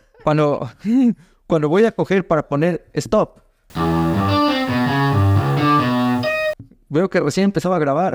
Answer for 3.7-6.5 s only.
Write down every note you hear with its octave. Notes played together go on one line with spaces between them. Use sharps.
E2
G2
D4
C4
B2
C#3
G2
C#2
D3
B2
D#5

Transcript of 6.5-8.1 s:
veo que recién empezaba a grabar.